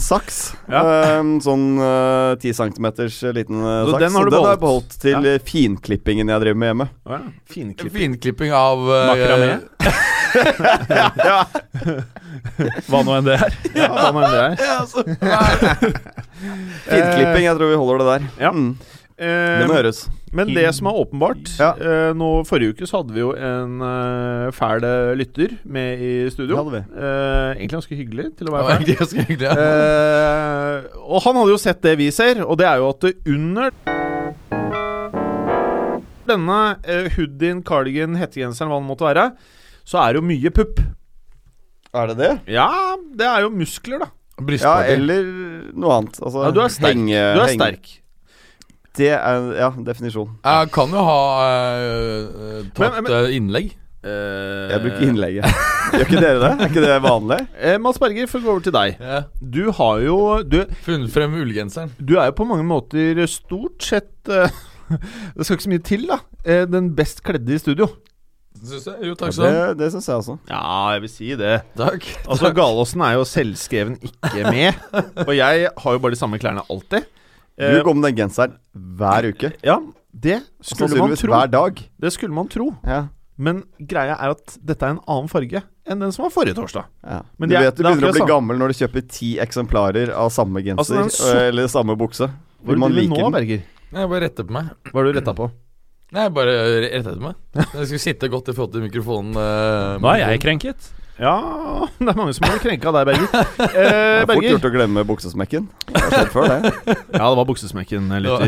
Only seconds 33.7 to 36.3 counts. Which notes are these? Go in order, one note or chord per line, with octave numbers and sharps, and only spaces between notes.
D3 E3 F#5 A#6
A#1 G#2 D#3 G#5
G#3 E5 D6
F#2 A2 D3
F3 G3 A#3 B3 C#4 E4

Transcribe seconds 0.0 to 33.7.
saks. Ja. Ehm, sånn ti 10 centimeters liten saks Så saks. den har du beholdt? den har jeg beholdt? til Ja. eh, finklippingen jeg driver med hjemme. Ja, Finklipping. Finklipping av uh, Makramé? Hva nå enn det er. Ja, hva nå enn det er. Ja, altså. Finklipping, jeg tror vi holder det der. Ja. Mm, Eh, det må høres. Men det som er åpenbart Ja. eh, nå Forrige uke så hadde vi jo en eh, fæl lytter med i studio. Det hadde vi. Eh, egentlig ganske hyggelig til å være fæl. hyggelig. Ja. Eh, og han hadde jo sett det vi ser, og det er jo at under